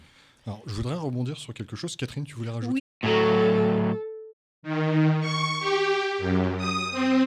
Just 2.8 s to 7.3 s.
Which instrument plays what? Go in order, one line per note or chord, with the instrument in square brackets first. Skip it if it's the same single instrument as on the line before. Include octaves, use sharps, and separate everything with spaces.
[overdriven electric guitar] A2 F#3 [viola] A4
[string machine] D#3
C#6
G4
F#2
D#6
C4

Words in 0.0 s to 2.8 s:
Alors, je voudrais rebondir sur quelque chose. Catherine, tu voulais rajouter?